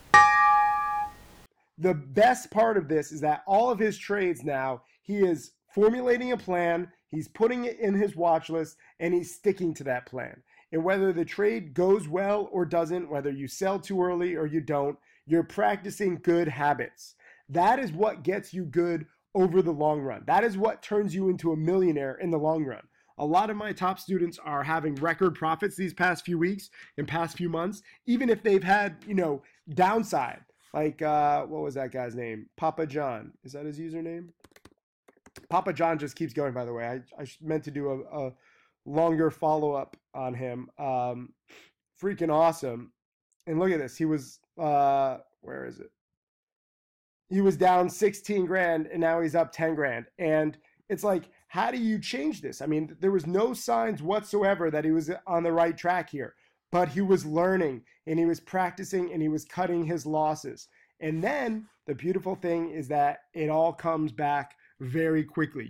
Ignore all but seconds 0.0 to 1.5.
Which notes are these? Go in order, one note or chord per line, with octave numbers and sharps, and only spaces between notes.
G#5 D6 A#6